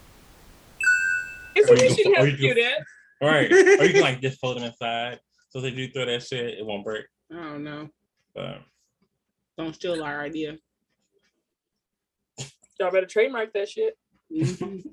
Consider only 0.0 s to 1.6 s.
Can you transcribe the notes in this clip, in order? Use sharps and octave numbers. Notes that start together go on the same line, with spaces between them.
F#6 G6 E7